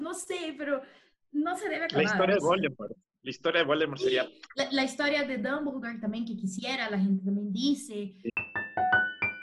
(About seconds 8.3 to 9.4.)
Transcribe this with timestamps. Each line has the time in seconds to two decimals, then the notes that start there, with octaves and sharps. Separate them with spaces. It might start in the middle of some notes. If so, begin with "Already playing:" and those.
8.37 E7
8.56 A6
8.77 F#5
8.92 F#6
9.22 D7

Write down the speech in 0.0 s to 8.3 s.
no sé, pero no se debe acabar. La historia de Voldemort. La historia de Voldemort sería... La, historia de Dumbledore también que quisiera, la gente también dice.